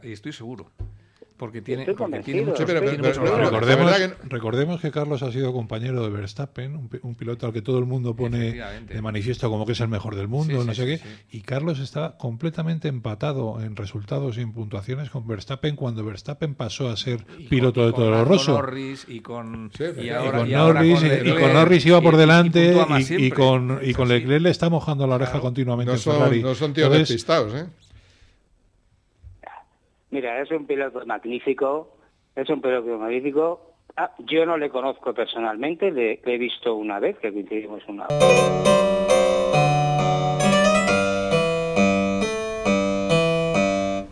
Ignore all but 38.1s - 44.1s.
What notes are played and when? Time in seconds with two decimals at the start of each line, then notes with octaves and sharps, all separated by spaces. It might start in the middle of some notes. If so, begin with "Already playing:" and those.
Already playing: D3
38.20 F#2 C5
38.29 B4
38.36 C5
38.65 G3 C5
39.09 F#2 C5
39.53 D3
39.99 F#2
40.40 G3 C#5
40.52 D5
40.64 D#5
40.75 E5
40.87 G2 F5
41.31 E3
41.77 G2
42.21 A3
42.66 G2
43.10 E3
43.55 G2